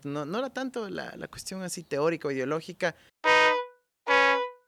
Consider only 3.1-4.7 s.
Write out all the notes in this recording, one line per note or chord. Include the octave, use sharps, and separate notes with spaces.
D#4 B4
C#4 B4